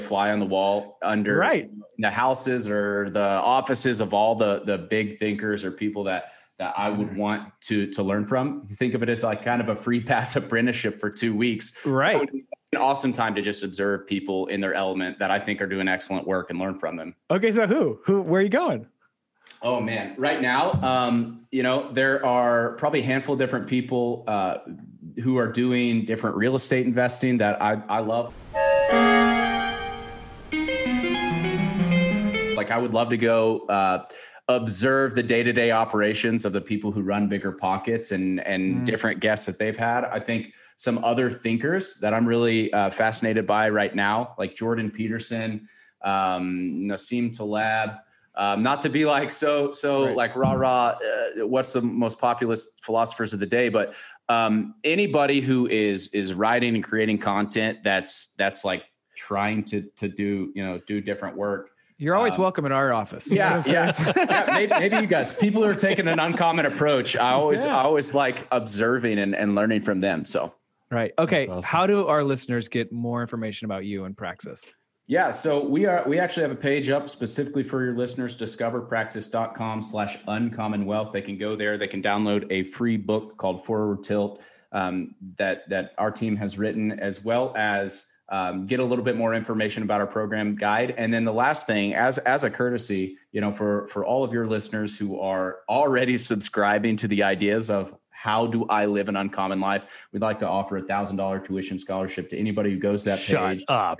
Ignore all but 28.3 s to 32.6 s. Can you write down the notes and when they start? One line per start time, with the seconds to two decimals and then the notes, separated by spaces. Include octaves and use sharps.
28.54 C#5 D#5 A5
28.88 A#3 G#4 F#5
29.42 G5
30.53 D#4
30.68 C5
30.86 B3
31.03 F4
31.14 G#5
31.31 E3
31.44 F#4
31.58 G3
31.79 F3
31.91 C5
32.11 G#3
32.34 A4